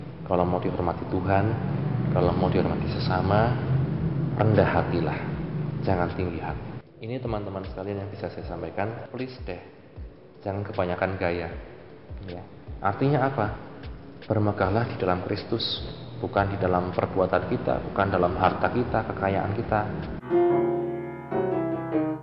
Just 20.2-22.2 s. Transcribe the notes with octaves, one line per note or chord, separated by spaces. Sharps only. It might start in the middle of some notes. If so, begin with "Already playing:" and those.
Already playing: C2 B2
F3 F4
D#2 C#3 E3
C2 C3 E3 F#3 F#4
E3 E4
E3 E4
D#3 D#4